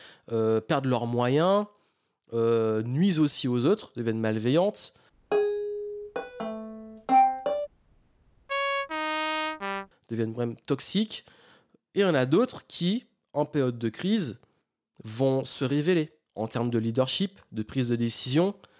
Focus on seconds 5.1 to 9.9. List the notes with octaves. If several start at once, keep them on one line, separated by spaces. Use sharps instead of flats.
G#4
B4
A3
C4
D5
C#5
D#4
G3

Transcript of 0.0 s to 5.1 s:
euh, perdent leurs moyens, euh, nuisent aussi aux autres, deviennent malveillantes,